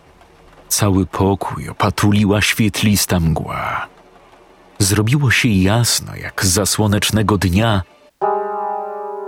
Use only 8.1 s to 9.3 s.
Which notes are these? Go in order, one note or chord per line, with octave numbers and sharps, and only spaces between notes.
G3 G#3